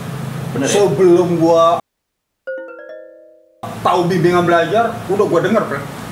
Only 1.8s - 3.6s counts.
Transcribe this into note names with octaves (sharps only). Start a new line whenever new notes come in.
C5
E4
B4
D5
D#5